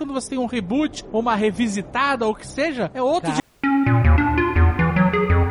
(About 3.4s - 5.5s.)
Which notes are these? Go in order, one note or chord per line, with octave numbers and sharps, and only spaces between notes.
C#4
A#2
D#2
D4
F4
E2
E3
F#3
G#4
F2